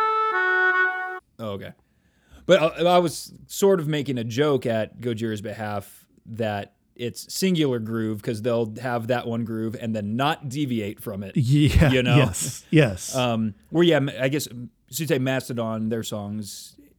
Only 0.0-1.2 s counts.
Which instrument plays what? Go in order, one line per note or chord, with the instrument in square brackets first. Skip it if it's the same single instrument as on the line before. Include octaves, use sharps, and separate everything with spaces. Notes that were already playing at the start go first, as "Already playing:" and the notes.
Already playing: [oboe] A4
F#4
F#4